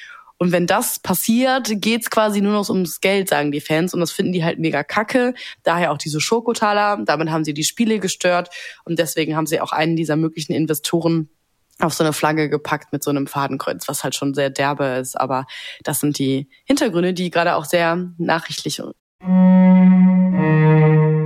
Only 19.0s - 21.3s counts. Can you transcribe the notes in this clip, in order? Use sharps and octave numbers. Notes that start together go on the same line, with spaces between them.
F#3
D#3